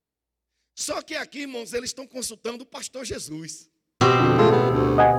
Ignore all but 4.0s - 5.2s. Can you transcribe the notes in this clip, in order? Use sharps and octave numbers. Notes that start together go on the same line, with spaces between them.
B2 C4 F#4 G4
F2 D3 F#4
A1 G#3 F4 A4
B3
D2
D#5 F#5 G#5